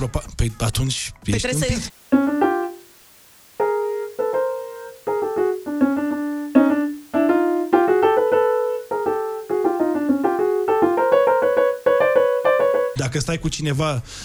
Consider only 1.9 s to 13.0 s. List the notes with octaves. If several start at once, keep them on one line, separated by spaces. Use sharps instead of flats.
C#4
D4
F4 G4
G#4 A#4
A4 B4
A#4 C5
G#4 A#4
G4 A4
F#4 G#4
D4
C#4
D4
D4
C#4 D#4
D4
D4 E4
D#4 F4
F4 G4
F#4 G#4
G4 A4
A4 B4
A4 B4
G#4 A#4
G4 A4
F#4 G#4
F4 G4
D#4 F4
D4
C#4
F4 G4
F#4 G#4
G4 A4
F4 G4
A#4 C5
B4 C#5
A#4 C5
B4 C#5
B4 C#5
B4 C#5
C5 D5
B4 C#5
C5 D5
B4 C#5
B4 C#5